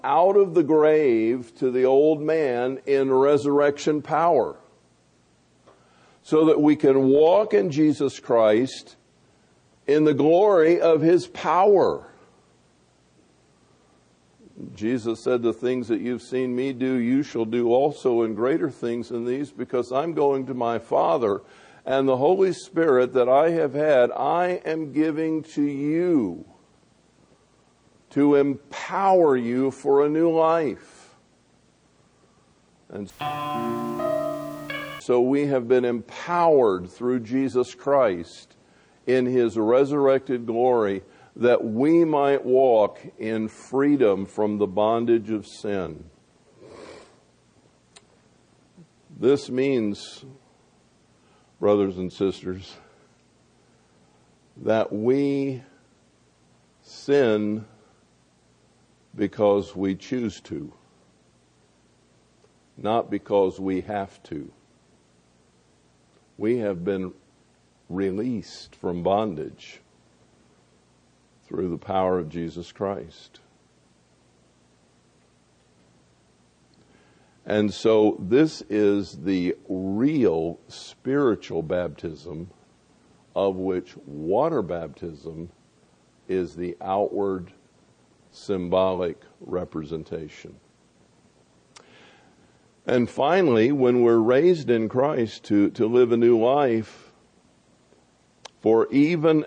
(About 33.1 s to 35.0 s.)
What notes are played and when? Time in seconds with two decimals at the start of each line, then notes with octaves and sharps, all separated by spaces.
33.21 D3 F#5
33.54 A#2
33.99 D#5 E5
34.70 C#5 D5